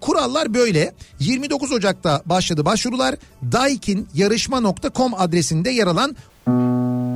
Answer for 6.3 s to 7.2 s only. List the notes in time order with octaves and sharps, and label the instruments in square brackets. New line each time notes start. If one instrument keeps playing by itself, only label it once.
[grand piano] B2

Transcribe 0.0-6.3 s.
kurallar böyle. 29 Ocak'ta başladı başvurular. daikinyarışma.com adresinde yer alan